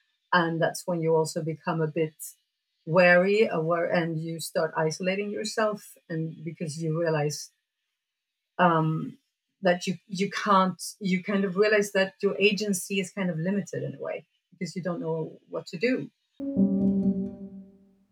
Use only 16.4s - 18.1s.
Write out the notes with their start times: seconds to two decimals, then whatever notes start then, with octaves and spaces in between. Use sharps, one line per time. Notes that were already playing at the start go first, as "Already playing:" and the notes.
Already playing: C#4
16.56 G3
16.80 G3
17.03 G3